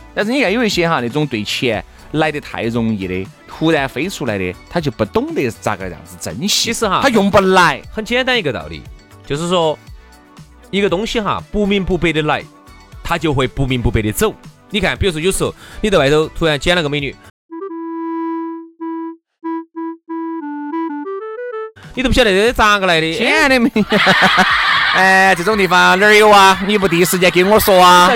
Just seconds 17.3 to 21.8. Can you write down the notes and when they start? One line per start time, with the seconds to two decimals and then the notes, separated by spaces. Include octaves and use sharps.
17.51 E4
17.61 G4
17.69 E4
18.81 E4
19.44 E4
19.76 E4
20.09 E4
20.41 D4
20.72 E4
20.89 D4
21.05 G4
21.20 A4
21.37 B4
21.52 A4